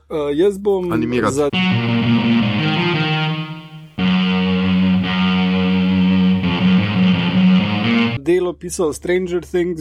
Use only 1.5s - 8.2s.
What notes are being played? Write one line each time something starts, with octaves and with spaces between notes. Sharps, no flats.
F#3
A#2
A#2
G#2
A#2
G#2
A#2
G#2
D#3
F3
D#3
F#2
F#2
F2
F#2
G#2
F#2
F2
F2
F#2
G#2
A#2